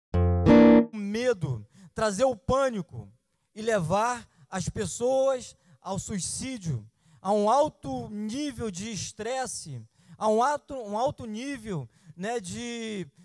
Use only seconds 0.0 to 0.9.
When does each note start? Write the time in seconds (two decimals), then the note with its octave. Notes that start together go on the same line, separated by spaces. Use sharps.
0.14 F2
0.46 E3 A#3 D4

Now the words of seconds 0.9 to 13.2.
medo, trazer o pânico e levar as pessoas ao suicídio, a um alto nível de estresse, a um alto, um alto nível né, de,